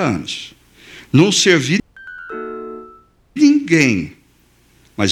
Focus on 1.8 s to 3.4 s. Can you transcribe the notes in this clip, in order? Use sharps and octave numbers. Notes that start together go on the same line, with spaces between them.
G6
F#6
F6
A#3 D#4 F#4 A4 E6